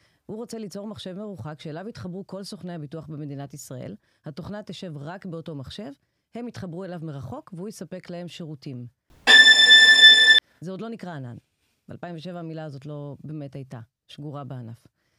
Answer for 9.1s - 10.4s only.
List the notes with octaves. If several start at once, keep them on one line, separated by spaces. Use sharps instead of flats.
A6